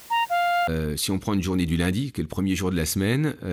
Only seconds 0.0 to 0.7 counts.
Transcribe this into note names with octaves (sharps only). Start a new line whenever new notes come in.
A#5
F5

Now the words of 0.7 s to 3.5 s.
Si on prend une journée du lundi, qui est le premier jour de la semaine,